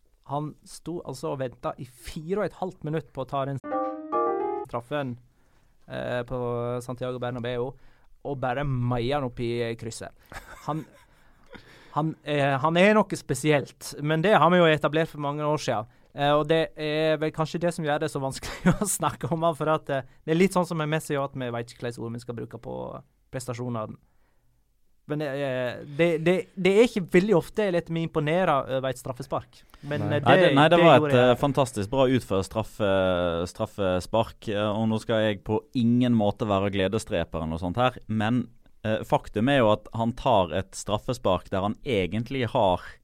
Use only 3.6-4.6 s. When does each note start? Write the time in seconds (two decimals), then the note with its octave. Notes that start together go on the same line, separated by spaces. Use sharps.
3.64 D4
3.71 D#4 C5 G5 D6
4.12 F4 A#4 D#5 G#5 D6
4.26 G4
4.40 G#4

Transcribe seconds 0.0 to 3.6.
Han sto altså og venta i fire og et halvt minutt på å ta den